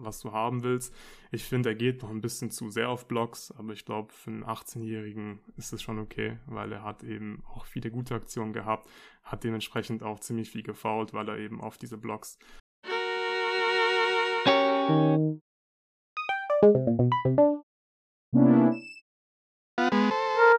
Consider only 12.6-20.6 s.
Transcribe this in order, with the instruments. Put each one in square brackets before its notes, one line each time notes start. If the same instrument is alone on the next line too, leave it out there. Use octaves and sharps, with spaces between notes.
[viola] F#4 A#4
[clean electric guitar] C#4 G4 C#5
[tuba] D#3
[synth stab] D#6
G5
D5
G#3
C3
A#2
B2
B5
C3
D4
[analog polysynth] C3 A#3 B3 C#4 D4 E4
E7
[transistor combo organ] B3 F4 F#5
G#3 B3
A4 C5
[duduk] A#4